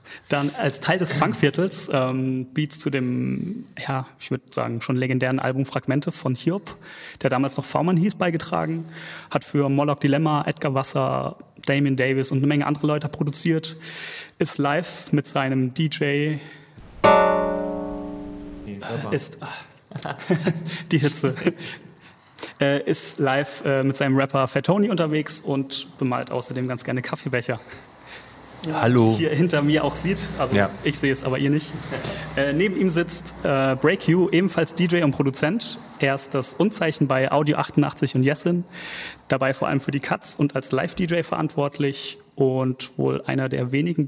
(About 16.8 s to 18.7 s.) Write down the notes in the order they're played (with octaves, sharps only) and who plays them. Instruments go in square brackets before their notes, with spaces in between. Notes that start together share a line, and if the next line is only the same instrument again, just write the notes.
[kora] F#3 G#3 D4 F#4